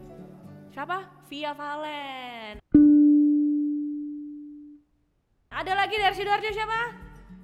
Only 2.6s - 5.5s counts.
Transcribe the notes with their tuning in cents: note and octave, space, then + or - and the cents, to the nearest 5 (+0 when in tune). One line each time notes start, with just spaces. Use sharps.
D4 +5